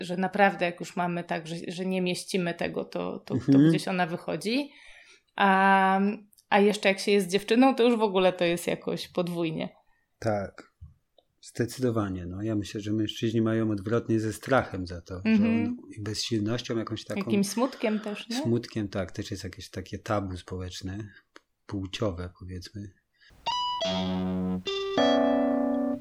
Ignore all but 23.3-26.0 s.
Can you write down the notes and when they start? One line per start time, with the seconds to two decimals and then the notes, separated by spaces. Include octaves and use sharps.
23.47 A#5 B5
23.82 F#2 E5
24.67 G4
24.98 B3 C#4 D5 E5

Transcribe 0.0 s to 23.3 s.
że naprawdę jak już mamy tak, że, że nie mieścimy tego, to, to, mhm. to gdzieś ona wychodzi. A, a jeszcze jak się jest dziewczyną, to już w ogóle to jest jakoś podwójnie. Tak. Zdecydowanie. No. Ja myślę, że mężczyźni mają odwrotnie ze strachem za to. Mm -hmm. On, I bezsilnością jakąś taką. Jakimś smutkiem też, nie? Smutkiem, tak. Też jest jakieś takie tabu społeczne, płciowe powiedzmy.